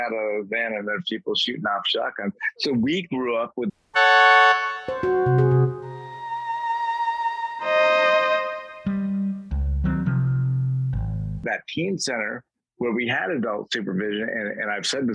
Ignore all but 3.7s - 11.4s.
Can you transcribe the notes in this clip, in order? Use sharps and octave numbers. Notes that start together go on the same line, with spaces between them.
A4 C#5 F#5
C5
F#4
C3
G#4
C3
A#5
C5 D#5
G3
C#2
D#3 F#3 A3 C4
C3 F3
G#1